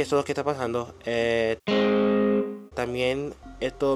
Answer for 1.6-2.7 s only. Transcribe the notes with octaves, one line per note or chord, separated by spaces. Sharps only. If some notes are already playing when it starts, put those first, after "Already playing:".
G#3 C4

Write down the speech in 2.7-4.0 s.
también estos